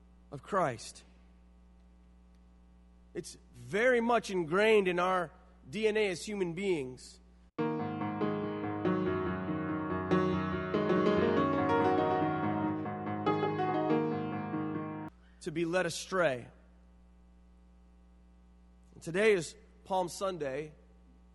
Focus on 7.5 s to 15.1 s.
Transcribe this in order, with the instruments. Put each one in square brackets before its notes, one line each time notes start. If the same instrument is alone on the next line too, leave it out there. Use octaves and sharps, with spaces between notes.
[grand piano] D#3 A#3
G#2
G#2
D#3 G#3
D#3
G#2
D#3 F#3
F#2
F#2
D#3
D#3
F#2
D#3 F#3
F#2
F#2
D#3 G#3
F#3
D#3
G#3
F#2 A#3
D#3 C#4
G#2 C#4
A#4
G#2 F#4
D#3 D#4
F#4
D#3
G#2
D#3
G#2
G#2
D#3 G#4
D#3 G#4
F#4
G#2
D#4
D#3 A#3
G#2
G#2
D#3
D#3